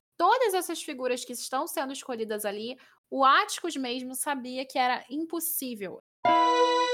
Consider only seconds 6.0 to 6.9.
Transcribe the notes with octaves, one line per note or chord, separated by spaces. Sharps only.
E4 B4 D#5 F5 B5 B6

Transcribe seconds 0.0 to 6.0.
todas essas figuras que estão sendo escolhidas ali, o Áticos mesmo sabia que era impossível.